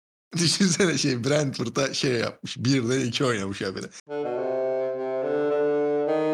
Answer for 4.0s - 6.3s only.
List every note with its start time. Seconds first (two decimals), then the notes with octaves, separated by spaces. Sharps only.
4.09 D3
4.24 B2
4.38 C3
4.95 C3
5.23 D3
5.50 D3
6.07 D#3